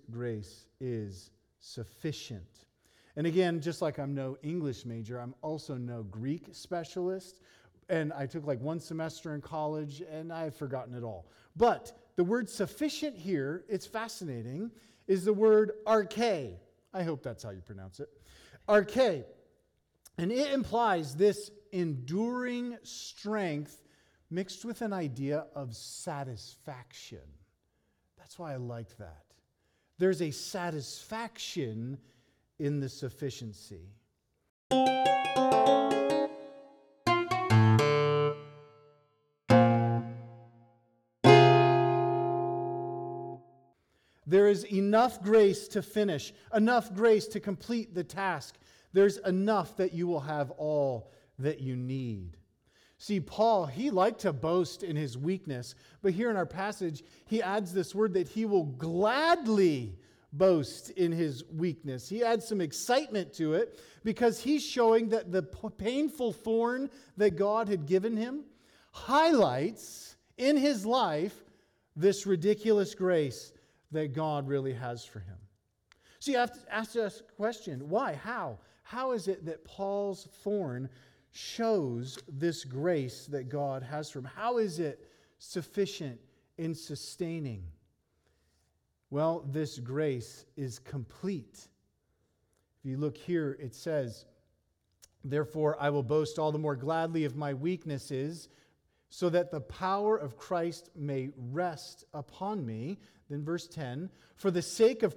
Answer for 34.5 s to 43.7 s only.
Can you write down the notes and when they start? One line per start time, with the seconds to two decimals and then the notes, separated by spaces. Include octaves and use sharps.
34.71 C4
34.86 G5
35.05 C#5
35.25 G#5
35.36 C4
35.52 A3
35.66 C#4
35.91 G#4
36.10 D#4
37.07 F4
37.31 F#4
37.50 A2
37.79 D3
39.50 A#2 A#3 C5
41.24 C3 F4 G#4